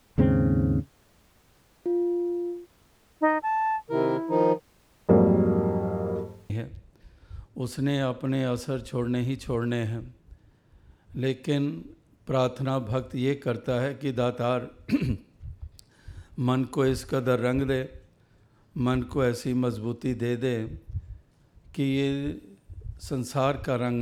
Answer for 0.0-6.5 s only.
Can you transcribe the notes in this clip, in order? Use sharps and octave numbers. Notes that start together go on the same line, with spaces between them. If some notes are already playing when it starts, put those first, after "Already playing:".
D#2 G#2 C#3 C4
F4
D#4
A5
C3 D#3 E4 A#4
D#3 F3 D#4
F2 G#2 F#3 G3 A#3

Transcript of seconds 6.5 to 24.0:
है। उसने अपने असर छोड़ने ही छोड़ने हैं। लेकिन प्रार्थना भक्त ये करता है कि दातार, मन को इस कदर रंग दे, मन को ऐसी मजबूती दे दे कि ये संसार का रंग